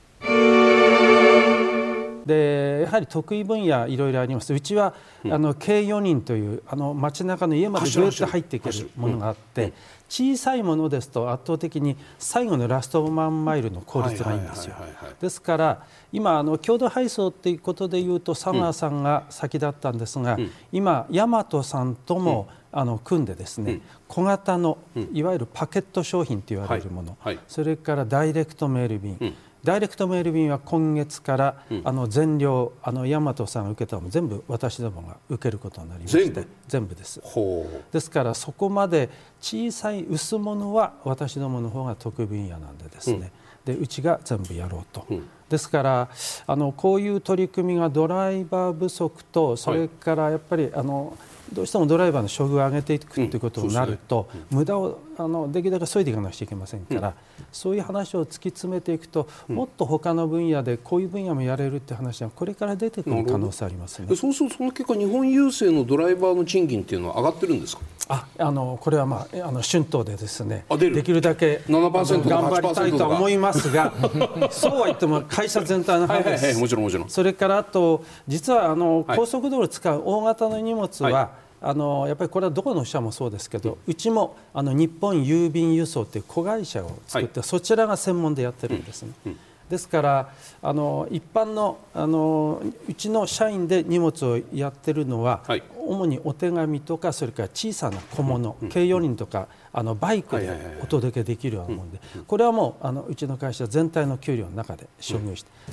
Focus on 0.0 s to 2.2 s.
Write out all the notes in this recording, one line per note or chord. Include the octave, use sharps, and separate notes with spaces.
A#3 F#4 A4 D5